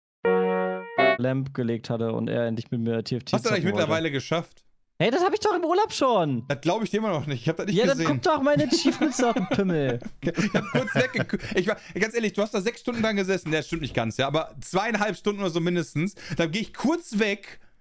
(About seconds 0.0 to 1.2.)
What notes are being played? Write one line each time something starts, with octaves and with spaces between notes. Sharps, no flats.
F#3 A#4
C3 G3 C#4 F#4 E5 F5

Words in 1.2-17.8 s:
Lamp gelegt hatte und er endlich mit mir TFT Hast du das eigentlich mittlerweile geschafft? Hey, das habe ich doch im Urlaub schon. Das glaube ich dir immer noch nicht. Ich habe das nicht ja, dann gesehen. guck doch meine Achievements auf den Pimmel. Ich hab kurz weggeguckt. Ich war, ganz ehrlich, du hast da sechs Stunden dran gesessen. Der stimmt nicht ganz, ja, aber zweieinhalb Stunden oder so mindestens. Dann gehe ich kurz weg,